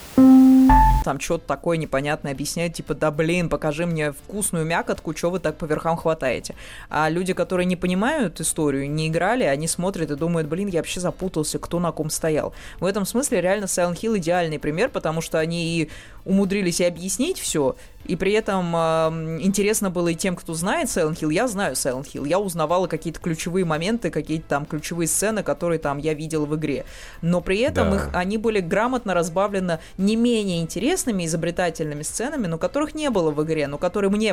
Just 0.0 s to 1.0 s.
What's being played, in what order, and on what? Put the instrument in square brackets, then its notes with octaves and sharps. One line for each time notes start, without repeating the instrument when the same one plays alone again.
[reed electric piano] C4
[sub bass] F1 [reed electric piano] A5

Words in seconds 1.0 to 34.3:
там что-то такое непонятное объясняют, типа, да блин, покажи мне вкусную мякотку, что вы так по верхам хватаете. А люди, которые не понимают историю, не играли, они смотрят и думают, блин, я вообще запутался, кто на ком стоял. В этом смысле реально Silent Hill идеальный пример, потому что они и умудрились и объяснить все, И при этом э, интересно было и тем, кто знает Silent Hill. Я знаю Silent Hill. Я узнавала какие-то ключевые моменты, какие-то там ключевые сцены, которые там я видела в игре. Но при этом Да. их, они были грамотно разбавлены не менее интересными, изобретательными сценами, но которых не было в игре, но которые мне,